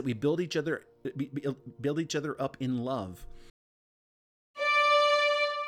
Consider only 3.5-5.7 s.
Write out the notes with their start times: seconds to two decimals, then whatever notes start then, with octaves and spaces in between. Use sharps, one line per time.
4.60 D5